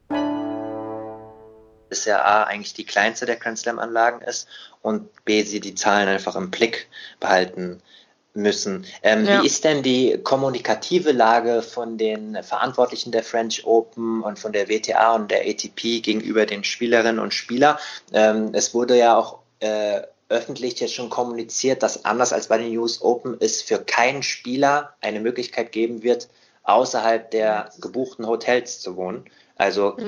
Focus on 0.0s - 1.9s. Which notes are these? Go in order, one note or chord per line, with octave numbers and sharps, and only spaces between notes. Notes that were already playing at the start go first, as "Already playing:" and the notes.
A2 D4 G#5 B5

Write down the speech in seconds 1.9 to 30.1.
es ja A, eigentlich die kleinste der Grand Slam Anlagen ist und B, sie die Zahlen einfach im Blick behalten müssen. Ähm, ja. Wie ist denn die kommunikative Lage von den Verantwortlichen der French Open und von der WTA und der ATP gegenüber den Spielerinnen und Spielern? Ähm, es wurde ja auch äh, öffentlich jetzt schon kommuniziert, dass anders als bei den US Open es für keinen Spieler eine Möglichkeit geben wird, außerhalb der gebuchten Hotels zu wohnen. Also ja.